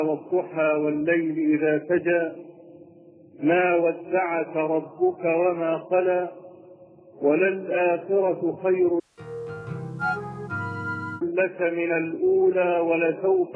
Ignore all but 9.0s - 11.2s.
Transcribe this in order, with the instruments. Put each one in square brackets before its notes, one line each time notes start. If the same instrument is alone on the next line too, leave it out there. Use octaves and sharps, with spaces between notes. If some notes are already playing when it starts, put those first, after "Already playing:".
[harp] D#1 A#4
G#1 F6
C3 E3 G3
[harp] F1 B6 [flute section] F#5 G#5 F6
[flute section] G#4
[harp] G#2 A#3 D#4 [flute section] B5 F6